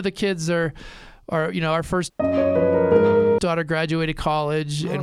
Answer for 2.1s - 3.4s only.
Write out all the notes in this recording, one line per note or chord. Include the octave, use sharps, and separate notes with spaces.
F#2 D#5
C#5
F3 B4
A#4
G#2 A#4